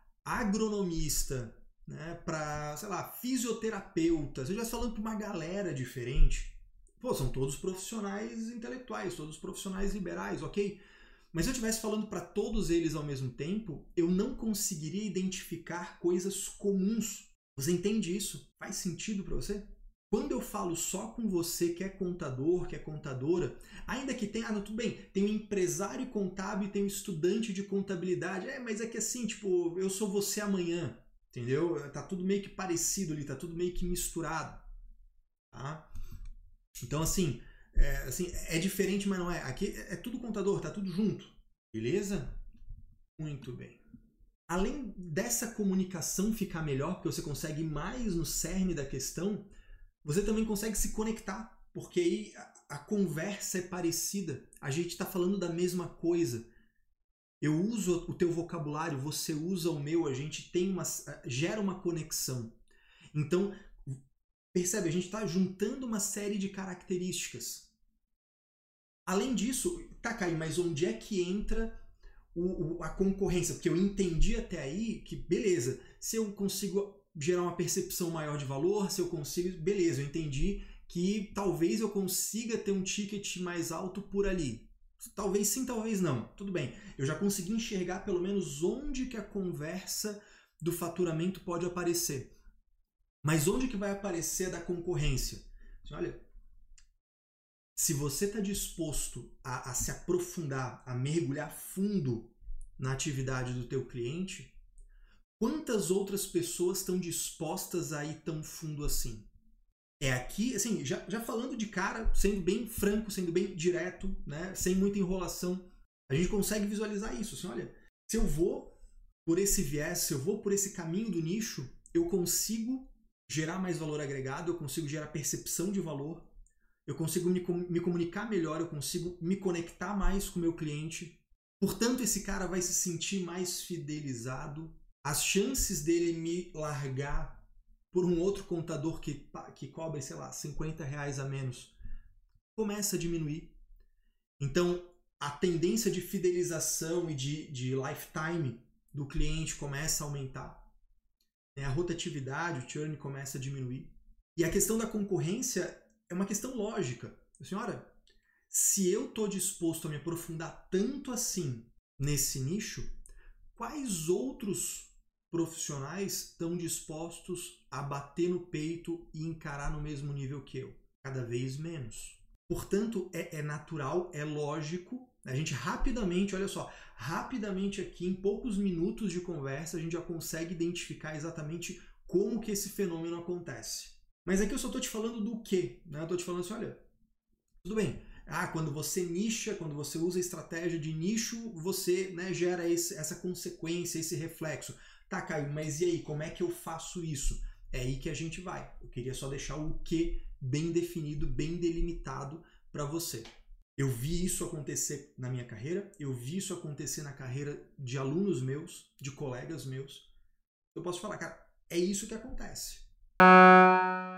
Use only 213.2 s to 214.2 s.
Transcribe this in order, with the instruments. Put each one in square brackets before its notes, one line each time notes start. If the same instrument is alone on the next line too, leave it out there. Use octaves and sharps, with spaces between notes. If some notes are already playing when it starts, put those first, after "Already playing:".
Already playing: [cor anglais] F#3